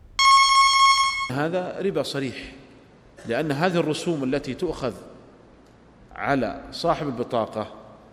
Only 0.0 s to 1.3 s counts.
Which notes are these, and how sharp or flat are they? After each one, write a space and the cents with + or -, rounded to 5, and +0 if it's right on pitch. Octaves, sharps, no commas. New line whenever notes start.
C#6 -30